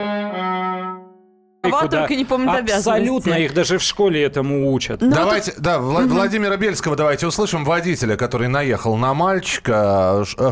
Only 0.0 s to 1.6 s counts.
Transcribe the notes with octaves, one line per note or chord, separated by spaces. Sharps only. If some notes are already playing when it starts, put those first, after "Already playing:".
Already playing: G#3
F#3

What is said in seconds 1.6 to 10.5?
права, куда. только не помнят Абсолютно, их даже в школе этому учат. Ну, давайте, да, Вла- Владимира Бельского давайте услышим, водителя, который наехал на мальчика, Ш-